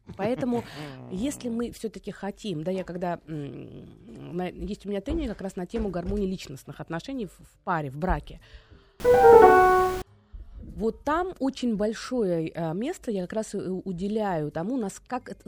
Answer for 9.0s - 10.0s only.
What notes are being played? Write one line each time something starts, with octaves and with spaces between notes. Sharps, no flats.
B4
G5
A#4
A4
F#4